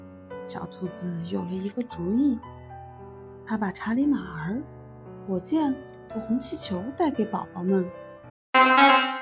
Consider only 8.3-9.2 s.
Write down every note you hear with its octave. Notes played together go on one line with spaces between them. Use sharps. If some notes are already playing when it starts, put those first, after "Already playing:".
C4
C4
C#4
C4